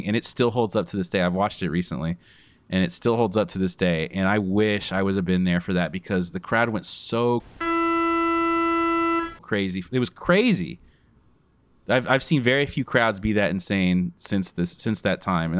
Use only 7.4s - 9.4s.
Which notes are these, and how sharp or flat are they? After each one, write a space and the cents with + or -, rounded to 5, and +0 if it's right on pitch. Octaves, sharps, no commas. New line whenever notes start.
E4 +20